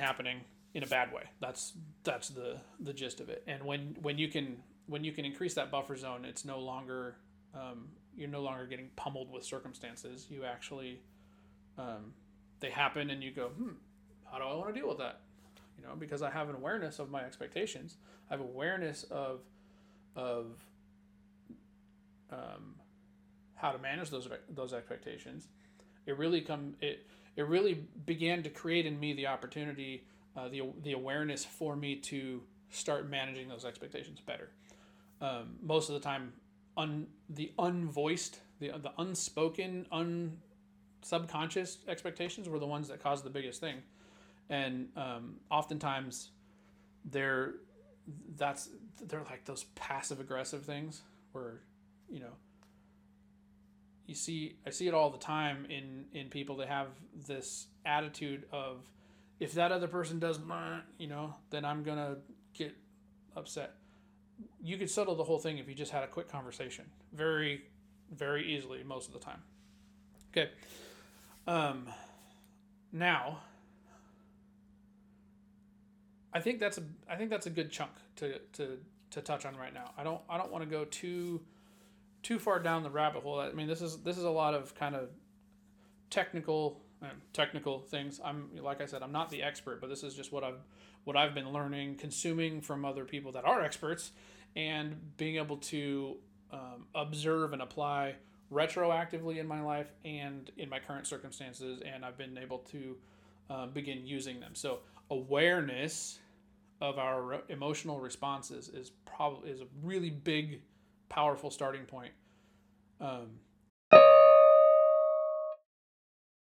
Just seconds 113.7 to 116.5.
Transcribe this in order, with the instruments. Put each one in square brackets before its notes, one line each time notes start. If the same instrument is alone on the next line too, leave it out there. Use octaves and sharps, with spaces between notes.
[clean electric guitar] C#5 D#5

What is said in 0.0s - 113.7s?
happening in a bad way. That's that's the the gist of it. And when when you can when you can increase that buffer zone, it's no longer um, you're no longer getting pummeled with circumstances. You actually um, they happen, and you go, hmm, how do I want to deal with that? You know, because I have an awareness of my expectations. I have awareness of of um, how to manage those those expectations. It really come it it really began to create in me the opportunity, uh, the the awareness for me to start managing those expectations better. Um, most of the time, un, the unvoiced, the the unspoken, un subconscious expectations were the ones that caused the biggest thing, and um, oftentimes they're that's they're like those passive aggressive things where you know you see I see it all the time in in people that have this attitude of if that other person does you know then I'm to get upset. You could settle the whole thing if you just had a quick conversation. Very very easily most of the time. Okay. Um now I think that's a I think that's a good chunk to to to touch on right now. I don't I don't want to go too too far down the rabbit hole. I mean, this is this is a lot of kind of technical uh, technical things. I'm like I said, I'm not the expert, but this is just what I've what I've been learning, consuming from other people that are experts, and being able to um, observe and apply retroactively in my life and in my current circumstances, and I've been able to uh, begin using them. So awareness of our emotional responses is probably is a really big, powerful starting point. Um,